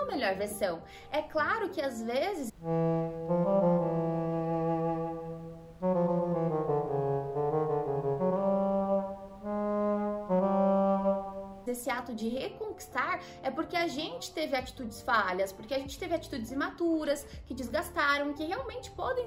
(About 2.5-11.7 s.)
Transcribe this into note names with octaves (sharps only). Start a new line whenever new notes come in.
E3
F3
G3
F3
E3
F#3
F3
F3
F3
E3
D#3
D3
C#3
D3
D#3
D3
C#3
C#3
F#3
F#3
G3
G#3
F#3
G3